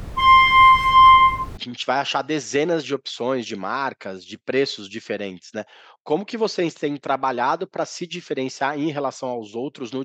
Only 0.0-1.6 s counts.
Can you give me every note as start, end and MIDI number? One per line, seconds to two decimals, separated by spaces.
0.18 1.41 84